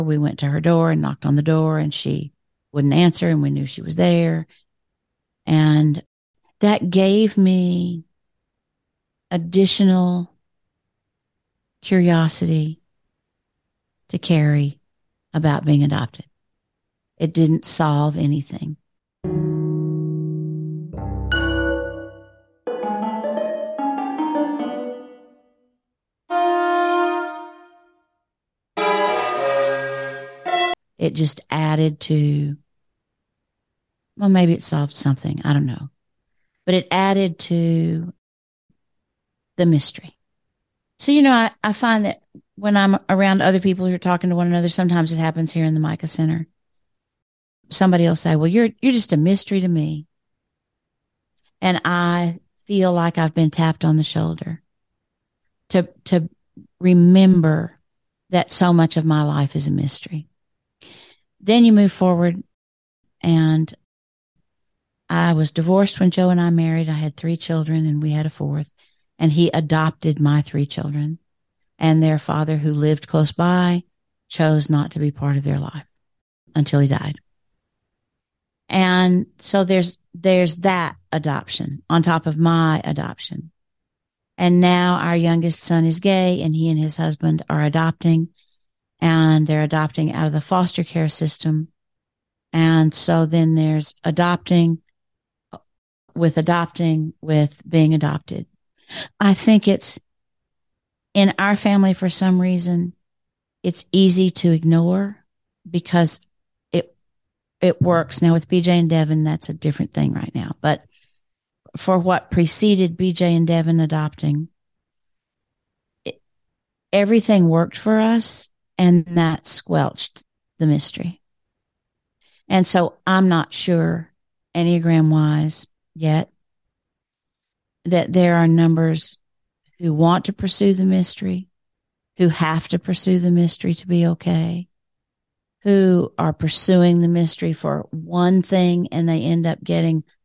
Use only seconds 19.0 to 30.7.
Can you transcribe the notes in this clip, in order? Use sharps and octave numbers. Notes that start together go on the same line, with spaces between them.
D#3 F#3
C2 G2
E3 D4 C#5 F#6
B4
G#3
A3
D5
D#5
C#4
G4
D#4
D4
B3
D#4 F4
G3 E4 G#4
A#2
C3
F4 E5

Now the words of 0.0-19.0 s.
We went to her door and knocked on the door and she wouldn't answer and we knew she was there. And that gave me additional curiosity to carry about being adopted. It didn't solve anything.